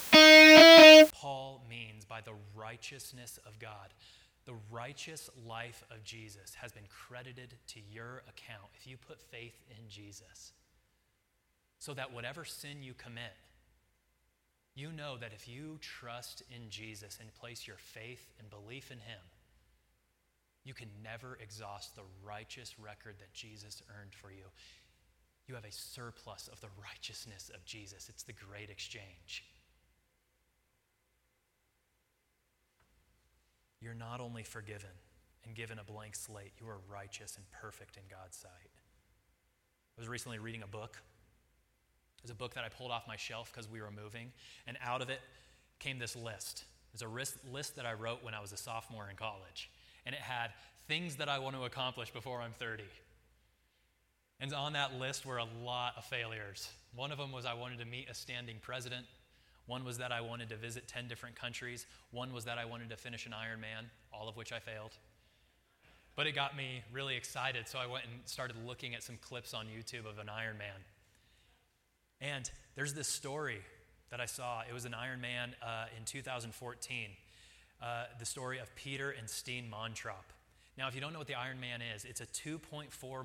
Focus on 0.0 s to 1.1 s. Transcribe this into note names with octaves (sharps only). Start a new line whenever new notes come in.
D#4
E4
D#4